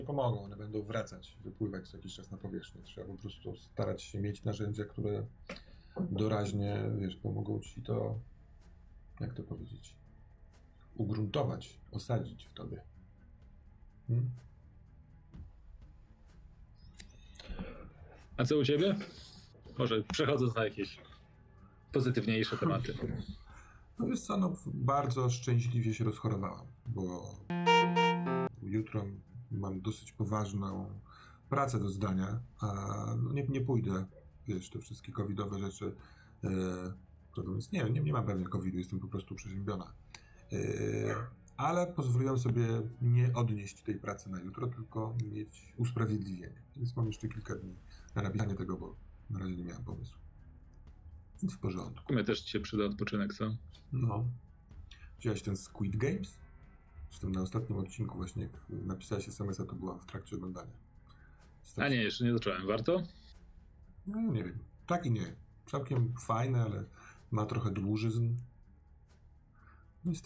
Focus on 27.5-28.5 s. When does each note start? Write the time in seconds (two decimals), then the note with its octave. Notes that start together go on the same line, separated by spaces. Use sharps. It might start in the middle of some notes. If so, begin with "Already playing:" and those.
Already playing: F3
27.67 A#4
27.82 F3
27.96 A#4
28.26 C3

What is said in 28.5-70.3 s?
jutro mam dosyć poważną pracę do zdania, a no nie, nie pójdę, wiesz, te wszystkie covidowe rzeczy, e, więc nie, nie, nie mam pewnie covidu, jestem po prostu przeziębiona. E, ale pozwoliłem sobie nie odnieść tej pracy na jutro, tylko mieć usprawiedliwienie. Więc mam jeszcze kilka dni na napisanie tego, bo na razie nie miałem pomysłu. W porządku. My też ci się przyda odpoczynek, co? No. Widziałeś ten Squid Games? Zresztą na ostatnim odcinku właśnie, jak napisałeś SMS-a, to byłam w trakcie oglądania. A nie, jeszcze nie zacząłem. Warto? No nie wiem. Tak i nie. Całkiem fajne, ale ma trochę dłużyzn. Jest